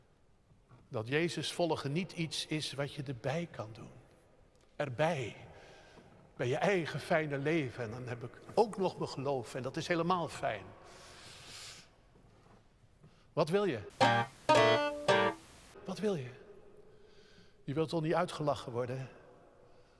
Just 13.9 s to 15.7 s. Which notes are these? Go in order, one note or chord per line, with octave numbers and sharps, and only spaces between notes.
A#2 G3 A#3 C4
D#4
A#2 A3 D4
A2 G3 A#3